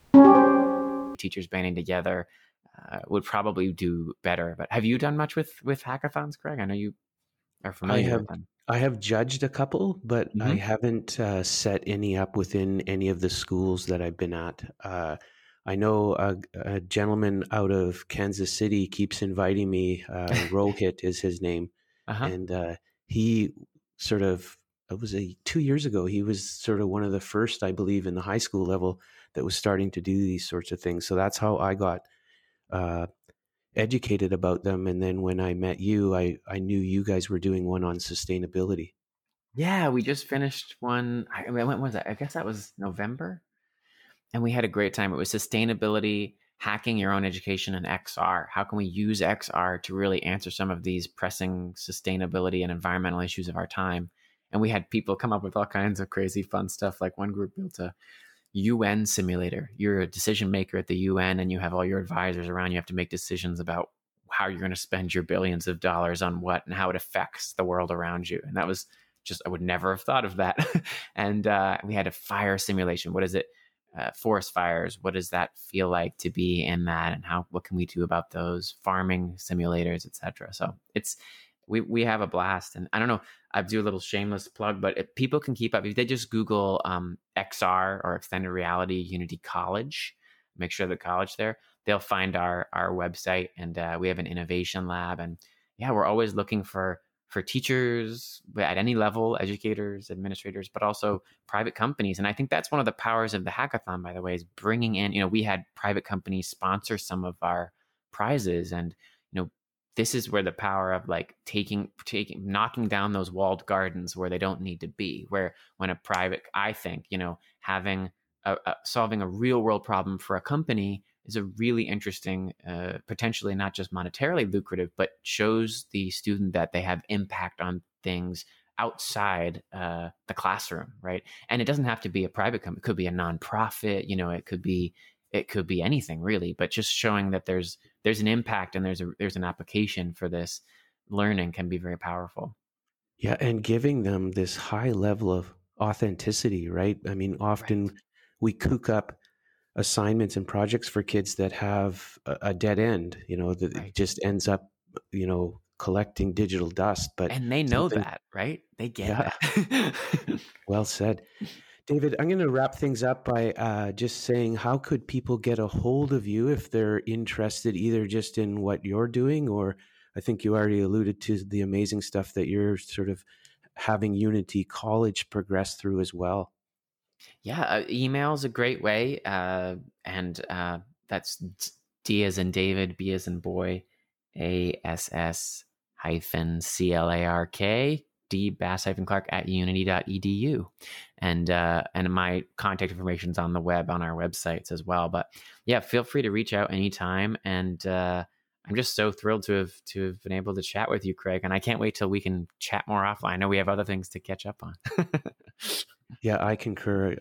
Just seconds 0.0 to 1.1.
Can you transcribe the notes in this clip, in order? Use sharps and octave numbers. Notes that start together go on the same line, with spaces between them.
C#4
G4
C5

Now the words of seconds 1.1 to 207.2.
teachers banding together, uh, would probably do better. But have you done much with with hackathons, Craig? I know you are familiar I have, with them. I have judged a couple, but Mhm. I haven't uh, set any up within any of the schools that I've been at. Uh, I know a, a gentleman out of Kansas City keeps inviting me. Uh, Rohit is his name, Uh-huh. and uh, he sort of it was a two years ago. He was sort of one of the first, I believe, in the high school level that was starting to do these sorts of things. So that's how I got uh, educated about them. And then when I met you, I I knew you guys were doing one on sustainability. Yeah, we just finished one. I mean, when was that? I guess that was November, and we had a great time. It was sustainability, hacking your own education, and XR. How can we use XR to really answer some of these pressing sustainability and environmental issues of our time? And we had people come up with all kinds of crazy fun stuff. Like one group built a UN simulator. You're a decision maker at the UN, and you have all your advisors around. You have to make decisions about how you're going to spend your billions of dollars on what and how it affects the world around you. And that was just I would never have thought of that. and uh, we had a fire simulation. What is it? Uh, forest fires. What does that feel like to be in that, and how what can we do about those? Farming simulators, etc. So it's we we have a blast, and I don't know. I do a little shameless plug, but if people can keep up. If they just Google um, XR or extended reality Unity College, make sure the college there, they'll find our our website, and uh, we have an innovation lab, and yeah, we're always looking for for teachers at any level, educators, administrators, but also private companies. And I think that's one of the powers of the hackathon, by the way, is bringing in, you know, we had private companies sponsor some of our prizes. And, you know, this is where the power of like taking, taking, knocking down those walled gardens where they don't need to be, where when a private, I think, you know, having a, a, solving a real world problem for a company is a really interesting, uh, potentially not just monetarily lucrative, but shows the student that they have impact on things outside uh, the classroom, right? And it doesn't have to be a private company; it could be a nonprofit. You know, it could be it could be anything really. But just showing that there's there's an impact and there's a there's an application for this learning can be very powerful. Yeah, and giving them this high level of authenticity, right? I mean, often Right. we cook up assignments and projects for kids that have a, a dead end, you know, that Right. just ends up, you know, collecting digital dust. But And they know that, right? They get Yeah. that. Well said. David, I'm going to wrap things up by uh, just saying how could people get a hold of you if they're interested either just in what you're doing or I think you already alluded to the amazing stuff that you're sort of having Unity College progress through as well. Yeah, uh, email is a great way, uh, and uh, that's D as in David, B as in boy, A S S hyphen C L A R K, D Bass hyphen Clark at unity.edu. And uh, and my contact information is on the web on our websites as well. But yeah, feel free to reach out anytime. And uh, I'm just so thrilled to have to have been able to chat with you, Craig. And I can't wait till we can chat more offline. I know we have other things to catch up on. Yeah, I concur.